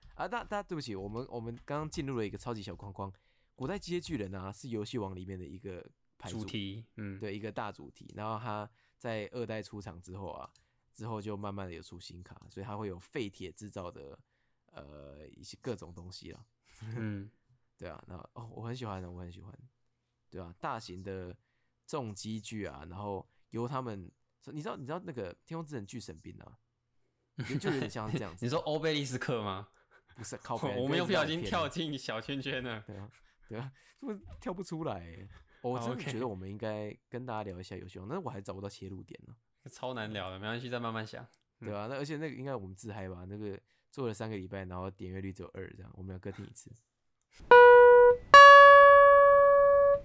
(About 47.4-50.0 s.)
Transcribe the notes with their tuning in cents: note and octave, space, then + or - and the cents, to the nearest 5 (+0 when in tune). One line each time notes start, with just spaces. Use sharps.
B4 -25
C#5 +30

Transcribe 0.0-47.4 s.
啊，大大家对不起，我们我们刚刚进入了一个超级小框框。古代机械巨人啊，是游戏王里面的一个主题，嗯，对，一个大主题。然后他在二代出场之后啊。之后就慢慢的有出新卡，所以它会有废铁制造的呃一些各种东西了。嗯，对啊，那哦我很喜欢的，我很喜欢，对啊，大型的重机具啊，然后由他们，你知道你知道那个天空之城巨神兵啊，就有点像这样子。你说欧贝利斯克吗？不是，靠 我们又不小心跳进小圈圈了。对啊，对啊，不跳不出来。我真的觉得我们应该跟大家聊一下游戏王，但是我还找不到切入点呢。超难聊的，没关系，再慢慢想，对啊？那而且那个应该我们自嗨吧？那个做了三个礼拜，然后点阅率只有二，这样我们要各听一次。